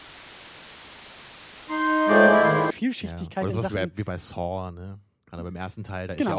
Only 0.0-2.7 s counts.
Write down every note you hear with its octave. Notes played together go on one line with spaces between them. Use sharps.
D#4 C6
A2 F3 G#3 A3 D5 G6
E4
D#3 C6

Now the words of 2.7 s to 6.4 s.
Vielschichtigkeit Oder in sowas Sachen. wie, bei Saw, ne? Gerade beim ersten Teil, da ist ja Genau.